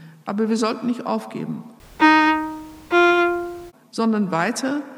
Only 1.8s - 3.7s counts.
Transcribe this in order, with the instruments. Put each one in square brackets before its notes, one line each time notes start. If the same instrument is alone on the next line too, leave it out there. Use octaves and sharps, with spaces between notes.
[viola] D#4
F4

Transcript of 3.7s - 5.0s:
sondern weiter